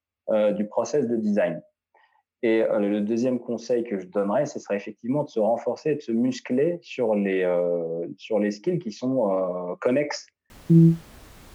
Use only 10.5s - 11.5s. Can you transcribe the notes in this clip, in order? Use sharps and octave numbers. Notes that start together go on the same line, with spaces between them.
E3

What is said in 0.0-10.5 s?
euh, du process de design. Et euh, le deuxième conseil que je donnerais, ce serait effectivement de se renforcer de se muscler sur les, euh, sur les skills qui sont euh, connexes